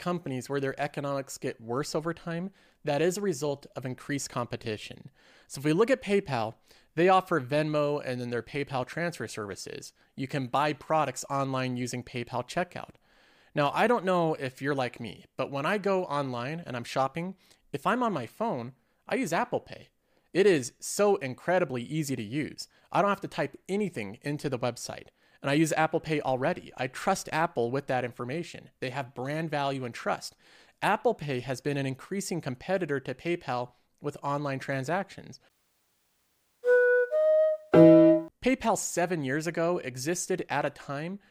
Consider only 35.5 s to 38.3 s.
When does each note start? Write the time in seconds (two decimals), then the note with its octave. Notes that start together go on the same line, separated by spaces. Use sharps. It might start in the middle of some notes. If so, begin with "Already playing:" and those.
36.65 B4
37.11 D#5
37.74 E3 D#5